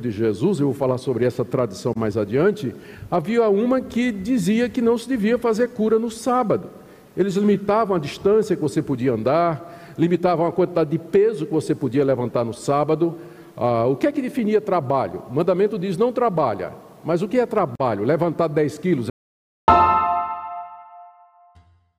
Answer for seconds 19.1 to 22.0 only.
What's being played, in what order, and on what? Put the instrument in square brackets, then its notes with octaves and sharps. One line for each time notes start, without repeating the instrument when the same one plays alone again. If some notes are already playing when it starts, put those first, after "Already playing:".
[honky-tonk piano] F5 A5 C6 D#6 E6